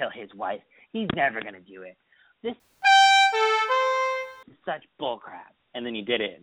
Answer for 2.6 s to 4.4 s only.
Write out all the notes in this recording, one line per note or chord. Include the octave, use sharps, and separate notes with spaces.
G5
A4
C5